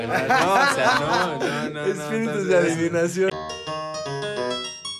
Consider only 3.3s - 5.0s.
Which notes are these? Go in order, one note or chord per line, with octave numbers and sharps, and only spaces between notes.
D#2
A#4
D#3
D#5
C#3
G#3
B2
E5
A#5
C#6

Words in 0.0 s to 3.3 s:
ganar. No, o sea, no, no, no. no, Espíritus de entonces- adivinación.